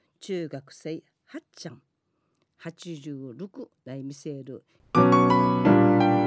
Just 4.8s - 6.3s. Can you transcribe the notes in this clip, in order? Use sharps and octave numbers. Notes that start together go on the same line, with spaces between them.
B2 F#3 C#4 D6
C#6
B5
A#2 G3 A#3 D4
G5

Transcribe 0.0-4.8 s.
中学生はっちゃん。86来見せる